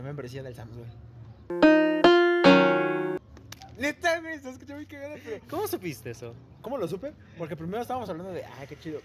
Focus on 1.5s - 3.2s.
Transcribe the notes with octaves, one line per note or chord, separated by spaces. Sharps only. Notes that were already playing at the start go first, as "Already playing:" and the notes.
Already playing: F3
D#4
F4
D#3 F#3 C#4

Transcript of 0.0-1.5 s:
membresía del Sams, güey.